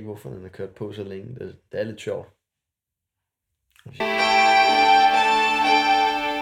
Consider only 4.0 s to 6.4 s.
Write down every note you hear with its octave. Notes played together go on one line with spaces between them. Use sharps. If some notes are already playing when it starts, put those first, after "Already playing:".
Already playing: A3 E4 G4
G5
A3 D4 A4
A5
D4 A4 G5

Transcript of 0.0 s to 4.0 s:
hvorfor den har kørt på så længe. Det, det er lidt sjovt. Hvis